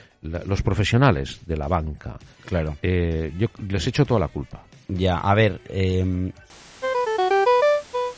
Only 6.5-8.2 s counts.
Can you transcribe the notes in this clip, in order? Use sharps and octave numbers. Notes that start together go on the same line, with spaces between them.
C5
B4
A4
F#4
G4
B4
D5
B4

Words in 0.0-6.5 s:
la- los profesionales de la banca. claro. Eh, yo les echo toda la culpa. Ya, a ver, eh,